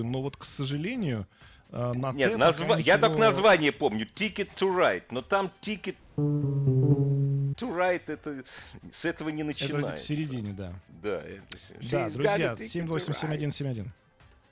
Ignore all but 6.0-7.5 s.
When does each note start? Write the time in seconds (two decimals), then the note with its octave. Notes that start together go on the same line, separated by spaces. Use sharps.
6.18 D3
6.43 C#3
6.67 C3
6.83 D3
6.92 C#3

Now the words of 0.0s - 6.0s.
но вот, к сожалению, э, на Нет, назва- пока я ничего- так название помню. Ticket to Ride. Но там Ticket